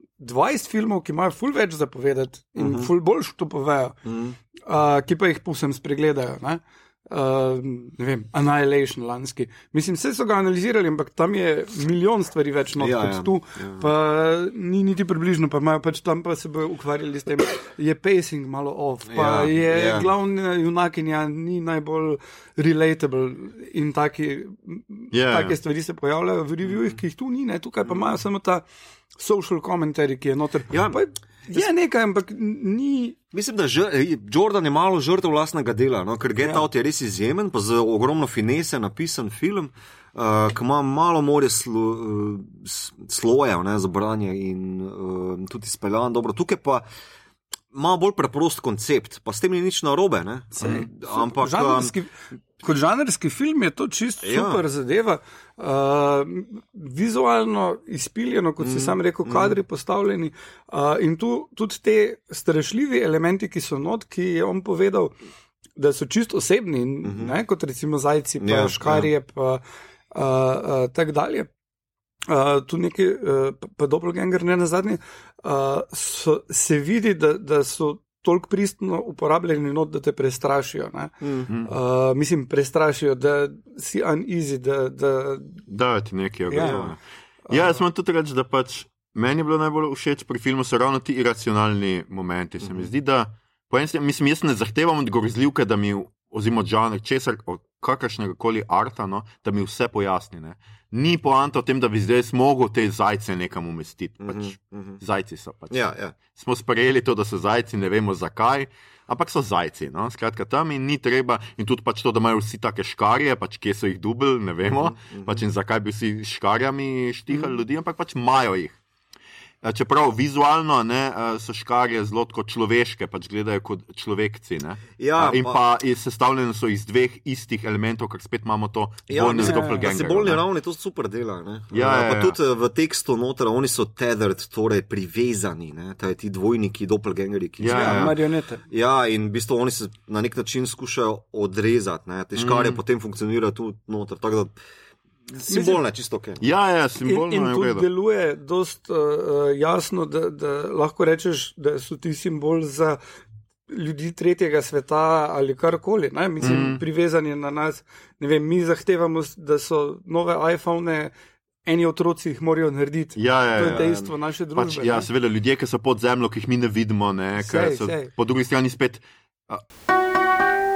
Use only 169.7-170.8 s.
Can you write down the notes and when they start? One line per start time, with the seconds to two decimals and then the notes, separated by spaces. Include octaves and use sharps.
169.89 F#4
170.15 F#4
170.40 G4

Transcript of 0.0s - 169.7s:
20 filmov, ki imajo full več zapovedati in mm -hmm. full boljš to povejo, mm -hmm. uh, ki pa jih povsem spregledajo. Ne? Uh, ne vem, Annihilation lanski. Mislim, vse so ga analizirali, ampak tam je milijon stvari več not ja, kot ja. tu, ja. pa ni niti približno, pa imajo pač tam pa se bojo ukvarjali s tem, je pacing malo off, pa ja, je ja. glavna junakinja ni najbolj relatable in taki, ja. take stvari se pojavljajo v reviewih, ki jih tu ni, ne, tukaj pa imajo samo ta social commentary, ki je noter. Ja, pa, je nekaj, ampak ni. Mislim, da je Jordan je malo žrtev vlastnega dela, no? ker Get ja. Out je res izjemen, pa z ogromno finese napisan film, uh, ki ima malo more slo, uh, slojev ne, za branje in uh, tudi speljan dobro. Tukaj pa ima bolj preprost koncept, pa s tem ni nič narobe. Ampak. Žanrski, kot žanrski film je to čisto ja. super zadeva. Uh, vizualno izpiljeno, kot si mm, sam rekel, kadri mm. postavljeni. Uh, in tu tudi te strašljivi elementi, ki so not, ki je on povedal, da so čisto osebni, mm -hmm. ne, kot recimo zajci, pa ja, škarje, ja. pa uh, uh, tako dalje. Uh, tu neki, uh, pa, pa doppelganger, ne na zadnji, uh, so, se vidi, da, da so toliko pristno uporabljeni, not, da te prestrašijo. Mm -hmm. uh, mislim, prestrašijo, da si uneasy. Da, da... da ti nekaj ogreje. Ja, ja, jaz sem tudi reči, da pač meni je bilo najbolj všeč pri filmu, so ravno ti iracionalni momenti. Se mm -hmm. mi zdi, da. Enem, mislim, jaz ne zahtevam od grozljivke, da mi oziroma žanr, česar, kakršnega koli arta, no, da mi vse pojasni. Ne. Ni poanta v tem, da bi zdaj mogel te zajce nekam umestiti. Pač, mm -hmm. Zajci so pač. Ja, ja. Smo sprejeli to, da so zajci, ne vemo zakaj, ampak so zajci. No. Skratka, tam in ni treba, in tudi pač to, da imajo vsi take škarje, pač kje so jih dubl, ne vemo, mm -hmm. pač in zakaj bi vsi škarjami štihali mm -hmm. ljudi, ampak pač imajo jih. Eh, čeprav vizualno ne, so škarje zelo človeške, pač gledajo kot človekci. Ja, in pa je sestavljeno so iz dveh istih elementov, ker spet imamo to bolj nezgopljen. Se bolj ravni, to super dela. Ja, ja, pa ja. tudi eh, v tekstu noter, oni so tethered, torej privezani, taj ti dvojniki, doppelgangeri, ki so ja, ja. marionete. Ja, in v bistvu oni se na nek način skušajo odrezati, ne. te škarje mm. potem funkcionirajo tudi noter. Simbolno, čisto ok. Ja, ja simbolno in, in je. To deluje dost uh, jasno, da, da lahko rečeš, da so ti simbol za ljudi tretjega sveta ali karkoli. Mislim, mm. privezanje na nas. Vem, mi zahtevamo, da so nove iPhone. Eni otroci jih morajo narediti. Ja, ja, to je ja. dejstvo ja. naše družbe. Pač, ja, seveda, ljudje, ki so pod zemljo, ki jih mi ne vidimo, ne, sej, so, sej. po drugi strani spet